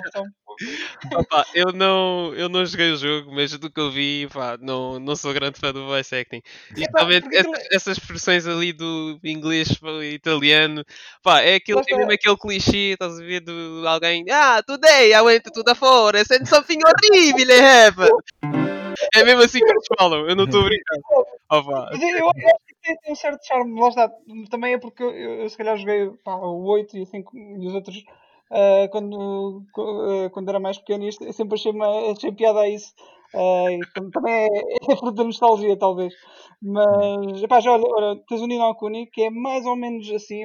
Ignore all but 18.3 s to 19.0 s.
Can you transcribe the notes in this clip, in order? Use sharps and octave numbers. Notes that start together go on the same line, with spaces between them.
D3
C3 D#3 G3 D4 F4 C5